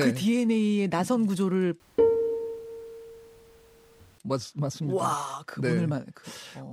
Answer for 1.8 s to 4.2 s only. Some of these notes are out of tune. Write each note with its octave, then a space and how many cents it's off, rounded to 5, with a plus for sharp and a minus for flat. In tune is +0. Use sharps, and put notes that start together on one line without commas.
A#4 -35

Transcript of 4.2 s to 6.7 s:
맞, 맞습니다. 와, 그분을 네. 만 그, 어.